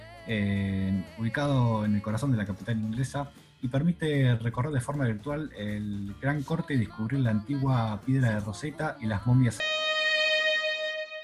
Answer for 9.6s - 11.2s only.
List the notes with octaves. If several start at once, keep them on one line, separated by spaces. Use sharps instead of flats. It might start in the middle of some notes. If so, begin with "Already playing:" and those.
Already playing: D#5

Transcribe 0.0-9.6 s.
eh, ubicado en el corazón de la capital inglesa, y permite recorrer de forma virtual el Gran Corte y descubrir la antigua piedra de Rosetta y las momias